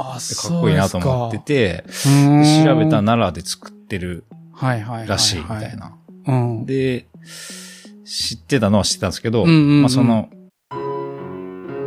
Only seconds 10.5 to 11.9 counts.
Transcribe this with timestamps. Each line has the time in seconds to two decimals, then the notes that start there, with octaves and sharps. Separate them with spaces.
10.71 C#3 F3 B5
11.18 F#2
11.64 C#3 F3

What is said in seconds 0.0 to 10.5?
うんあでかっこいいなと思ってて、調べたら奈良で作ってるはいはいはいはい。らしいみたいな。うん。で、知ってたのは知ってたんですけど、まあその、